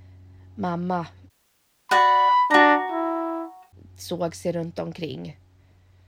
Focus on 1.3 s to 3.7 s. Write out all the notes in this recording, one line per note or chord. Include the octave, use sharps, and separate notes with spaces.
F#4 D5 F#5 B5
D4 F#4 A#5
E4